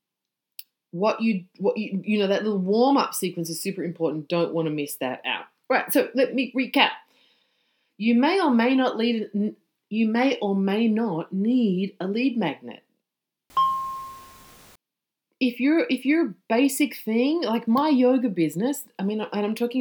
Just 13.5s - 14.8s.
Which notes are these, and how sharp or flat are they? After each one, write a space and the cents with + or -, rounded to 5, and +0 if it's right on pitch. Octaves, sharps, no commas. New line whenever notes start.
C6 +30